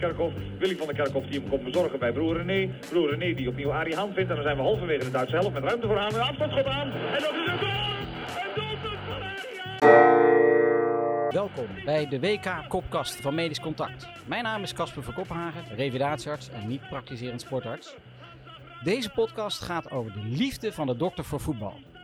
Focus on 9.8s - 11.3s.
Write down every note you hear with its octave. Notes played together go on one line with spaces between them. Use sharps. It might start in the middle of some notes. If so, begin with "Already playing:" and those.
A#2 D3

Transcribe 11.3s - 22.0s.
Welkom bij de WK-kopkast van Medisch Contact. Mijn naam is Casper van Koppenhagen, revalidatiearts en niet praktiserend sportarts. Deze podcast gaat over de liefde van de dokter voor voetbal.